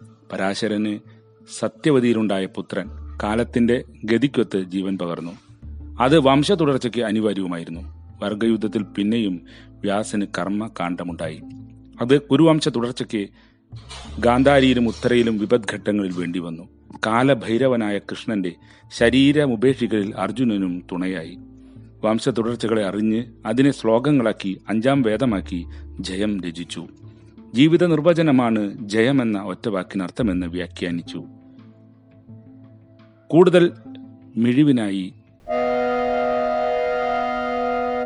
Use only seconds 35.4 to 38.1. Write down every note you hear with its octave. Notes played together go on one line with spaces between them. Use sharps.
B3 D#5 F5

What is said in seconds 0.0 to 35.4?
പരാശരന് സത്യവതിയിലുണ്ടായ പുത്രൻ കാലത്തിന്റെ ഗതിക്കൊത്ത് ജീവൻ പകർന്നു. അത് വംശ തുടർച്ചയ്ക്ക് അനിവാര്യവുമായിരുന്നു. വർഗയുദ്ധത്തിൽ പിന്നെയും വ്യാസന് കർമ്മ കാണ്ഡമുണ്ടായി. അത് കുരുവംശ തുടർച്ചയ്ക്ക് ഗാന്ധാരിയിലും ഉത്തരയിലും വിപദ്ഘട്ടങ്ങളിൽ വേണ്ടി വന്നു. കാലഭൈരവനായ കൃഷ്ണന്റെ ശരീരമുപേക്ഷികളിൽ അർജുനനും തുണയായി. വംശ തുടർച്ചകളെ അറിഞ്ഞ് അതിനെ ശ്ലോകങ്ങളാക്കി അഞ്ചാം വേദമാക്കി ജയം രചിച്ചു. ജീവിത നിർവചനമാണ് ജയമെന്ന ഒറ്റവാക്കിനർത്ഥമെന്ന് വ്യാഖ്യാനിച്ചു. കൂടുതൽ മിഴിവിനായി